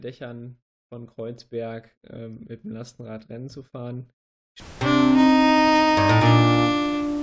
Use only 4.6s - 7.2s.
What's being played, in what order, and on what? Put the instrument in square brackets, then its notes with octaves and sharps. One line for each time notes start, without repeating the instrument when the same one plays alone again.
[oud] C3 [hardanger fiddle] D4
[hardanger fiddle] D#4
[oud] G2
A2
[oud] A#2 [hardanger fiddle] D4